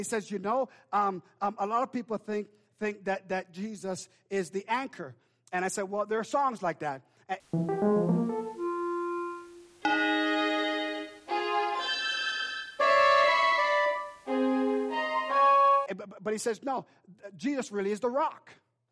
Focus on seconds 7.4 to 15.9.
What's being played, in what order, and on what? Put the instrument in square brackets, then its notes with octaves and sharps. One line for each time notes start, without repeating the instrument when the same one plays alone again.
[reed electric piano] E3
G4
G#3
F3
A#3
A4
[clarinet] F4
[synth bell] D#4 [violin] G#4 D#5
[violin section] F4 G#4
E6 G6 A6
[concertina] C#5 D5 [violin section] E5 C7 C#7
[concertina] B5 C#6
D5 B5
[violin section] C4 G#4
D#5 A#5 C6
[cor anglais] C#5 [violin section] G#5